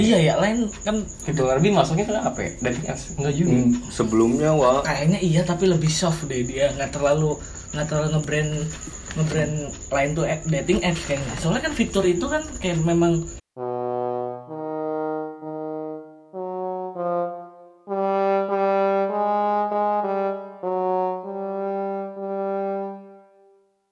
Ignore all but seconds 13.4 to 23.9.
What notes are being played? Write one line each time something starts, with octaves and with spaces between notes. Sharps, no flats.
B2
D#3
D#3
F#3
F3
G3
G3
G#3
G#3
G3
F#3
G3
G3